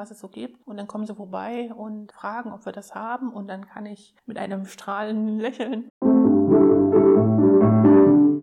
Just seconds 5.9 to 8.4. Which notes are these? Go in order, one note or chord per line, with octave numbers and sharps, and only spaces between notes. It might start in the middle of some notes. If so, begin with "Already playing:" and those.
A3 C4
G2
D3 G3 E4 A4
G2
D3 G3 E4 A4
A2
G3 D4
A2
G3 D4
D3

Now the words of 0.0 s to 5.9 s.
was es so gibt und dann kommen sie vorbei und fragen, ob wir das haben und dann kann ich mit einem strahlenden Lächeln